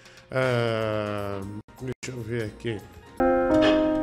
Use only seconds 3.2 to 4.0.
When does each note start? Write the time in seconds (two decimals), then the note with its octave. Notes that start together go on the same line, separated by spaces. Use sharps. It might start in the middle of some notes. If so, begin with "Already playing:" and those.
Already playing: C4 F4
3.50 D#4